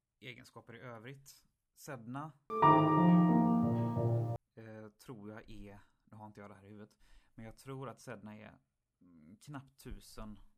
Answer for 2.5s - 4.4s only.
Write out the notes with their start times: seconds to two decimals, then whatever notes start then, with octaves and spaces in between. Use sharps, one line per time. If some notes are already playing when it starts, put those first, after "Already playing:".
Already playing: A3 D6
2.62 D#3 A#5 D6
2.96 F3
3.29 A#3
3.63 A#2
3.96 A#2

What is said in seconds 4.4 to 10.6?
eh, tror jag är, nu har inte jag det här i huvudet, men jag tror att Sedna är mm, knappt 1000